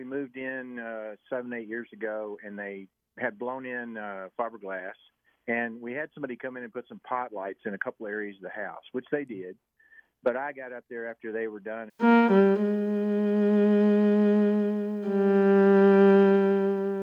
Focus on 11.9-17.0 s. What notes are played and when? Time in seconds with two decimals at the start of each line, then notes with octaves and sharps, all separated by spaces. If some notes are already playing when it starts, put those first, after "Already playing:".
12.02 A#3
12.32 G3
12.63 G#3
15.08 G3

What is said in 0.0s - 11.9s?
moved in uh, seven, eight years ago, and they had blown in uh, fiberglass, and we had somebody come in and put some pot lights in a couple areas of the house, which they did. But I got up there after they were done